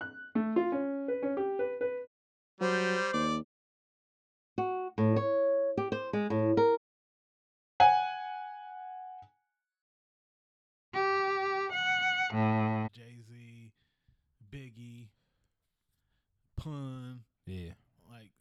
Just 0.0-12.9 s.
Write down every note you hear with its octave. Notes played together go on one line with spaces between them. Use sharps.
F#6
A3
F4
C#4
B4
C#4
G4
B4
B4
F#3 G3 C5
D#2 D5
F#4
A2
C#5
G4
C5
G#3
A2
A#4
F#5 G#5
G4
F#5
A2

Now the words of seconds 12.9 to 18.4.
Jay Z, Biggie, Pun. yeah, Like,